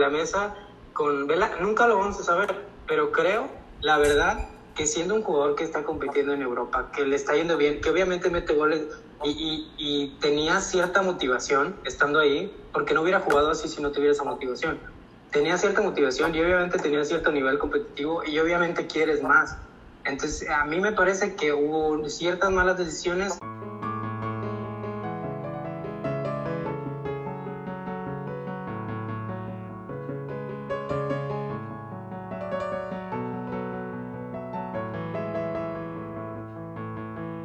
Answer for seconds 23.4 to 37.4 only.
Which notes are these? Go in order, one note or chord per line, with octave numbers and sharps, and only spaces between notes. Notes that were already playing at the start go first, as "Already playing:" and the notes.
A2 C#6
G#3
A2 D6
A2
A2 C#6
G#3
G#3
G#3
E3 F#5
C#3 E5
E3 D5
F#5
E3 E5
G#3
C#3 E5
G#3 D5
E3 B4
C#3 A4
C#3
C#3 G#4
F#3 A4
F#3 G#4
F#3
F#3 A4
C#3
F#3 B4
F#3
A2
A2
A2
F#3
F#3
A2
C#3 B4
C#3
G#3 B4
G#3
G#3 C#5
C#3 D5
C#3 C#5
G#3 G#5
A2
A2
F#3
F#3
F#3 E5
D5
F#3 C#5
D5
F#3 C#5
F#3
B2 A4
F#3
B4
F#3 A4
F#3
B2
B2 B4
F#3 E5
F#3 A5
A2 C#5
E3
G#3 E5
E3 E5
E3 E5
E3
A2
A2
A2
E3
A2
A2
E3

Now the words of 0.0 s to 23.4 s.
la mesa con Vela. Nunca lo vamos a saber, pero creo, la verdad, que siendo un jugador que está compitiendo en Europa, que le está yendo bien, que obviamente mete goles y, y- y tenía cierta motivación estando ahí, porque no hubiera jugado así si no tuviera esa motivación. Tenía cierta motivación y obviamente tenía cierto nivel competitivo y obviamente quieres más. Entonces, a mí me parece que hubo ciertas malas decisiones